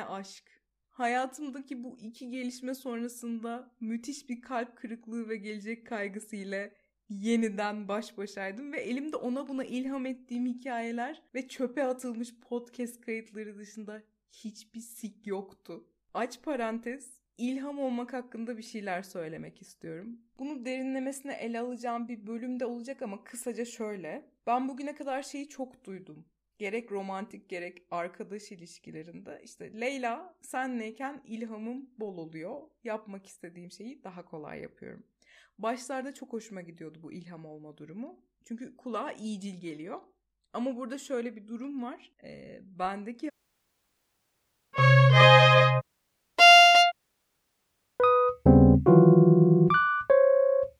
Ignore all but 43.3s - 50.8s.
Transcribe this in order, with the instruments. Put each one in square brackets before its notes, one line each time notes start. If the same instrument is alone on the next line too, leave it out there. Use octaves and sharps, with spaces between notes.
[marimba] C3 [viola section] C#5
[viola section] C5 D#5 G#5
[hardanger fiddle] F5
[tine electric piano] B4 D#6
D#2 C#3 G3 B3 C4
D#3 E3 F#3 F4 F#4
D6 F#6
C5 C#5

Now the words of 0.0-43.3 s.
aşk. Hayatımdaki bu iki gelişme sonrasında müthiş bir kalp kırıklığı ve gelecek kaygısı ile yeniden baş başaydım ve elimde ona buna ilham ettiğim hikayeler ve çöpe atılmış podcast kayıtları dışında hiçbir sik yoktu. Aç parantez, ilham olmak hakkında bir şeyler söylemek istiyorum. Bunu derinlemesine ele alacağım bir bölümde olacak ama kısaca şöyle. Ben bugüne kadar şeyi çok duydum gerek romantik gerek arkadaş ilişkilerinde işte Leyla senleyken ilhamım bol oluyor. Yapmak istediğim şeyi daha kolay yapıyorum. Başlarda çok hoşuma gidiyordu bu ilham olma durumu. Çünkü kulağa iyicil geliyor. Ama burada şöyle bir durum var. E, bendeki